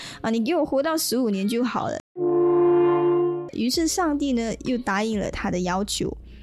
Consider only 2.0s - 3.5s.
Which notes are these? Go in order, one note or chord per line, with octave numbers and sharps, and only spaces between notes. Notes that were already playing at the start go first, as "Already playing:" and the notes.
D3 F4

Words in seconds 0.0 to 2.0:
啊，你给我活到十五年就好了。